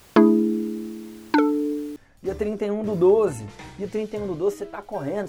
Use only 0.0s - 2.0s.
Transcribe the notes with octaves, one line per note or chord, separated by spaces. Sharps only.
A3 D4 E4 G#4
D4 A4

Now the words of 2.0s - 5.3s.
dia 31 do 12. Dia 31 do 12 você está correndo.